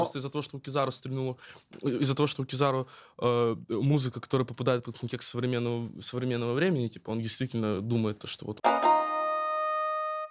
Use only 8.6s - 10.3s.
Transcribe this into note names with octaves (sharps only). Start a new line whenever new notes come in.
A#3 C#4 B4 D#5
D#4 F4 A#5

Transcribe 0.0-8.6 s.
Просто из-за того, что у Кизару стрельнуло, из-за того, что у Кизару э, музыка, которая попадает под контекст современного, современного времени, типа, он действительно думает, что вот